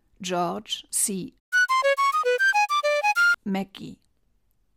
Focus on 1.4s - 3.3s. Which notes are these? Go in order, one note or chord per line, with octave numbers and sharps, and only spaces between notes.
F#6
C6
C#5
C#6
D#6
B4
G6
G#5
D6
D5
G#5
F6